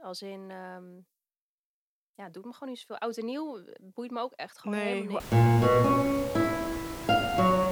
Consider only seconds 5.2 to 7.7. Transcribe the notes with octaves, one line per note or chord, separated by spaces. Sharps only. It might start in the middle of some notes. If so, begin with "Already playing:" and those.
A#2
B2
C#4
E4
F5
F#3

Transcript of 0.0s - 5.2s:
Als in, ehm, ja, doet me gewoon niet zoveel. Oud en nieuw boeit me ook echt gewoon Nee, hoe niks.